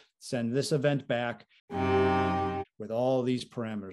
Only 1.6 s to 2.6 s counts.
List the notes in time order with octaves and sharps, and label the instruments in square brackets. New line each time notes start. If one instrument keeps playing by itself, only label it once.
[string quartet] F#2 C3 D#4 [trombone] G4